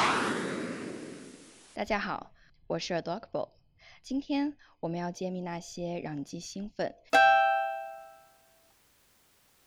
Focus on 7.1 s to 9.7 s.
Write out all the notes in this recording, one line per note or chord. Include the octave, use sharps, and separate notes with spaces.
E5 G5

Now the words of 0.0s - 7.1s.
大家好。我是 Adorable，今天我们要揭秘那些让你既兴奋